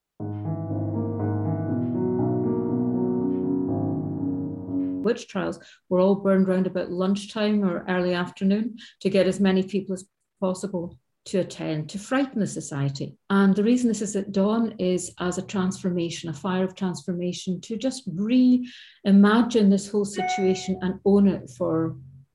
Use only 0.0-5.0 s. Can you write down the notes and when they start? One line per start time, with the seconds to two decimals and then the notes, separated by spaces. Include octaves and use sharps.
0.20 G#2
0.45 E3
0.69 G#1
0.94 A#3
1.19 G#2
1.45 E3
1.68 B2
1.94 F#3
2.19 B1
2.44 A#3
2.69 B2
2.93 F#3
3.18 F#2
3.43 C#3
3.68 G#1
3.92 G#1
4.17 F#2
4.42 C#3
4.68 F#2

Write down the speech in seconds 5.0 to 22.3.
witch trials were all burned around about lunchtime or early afternoon to get as many people as possible to attend to frighten the society. And the reason this is at dawn is as a transformation, a fire of transformation, to just reimagine this whole situation and own it for,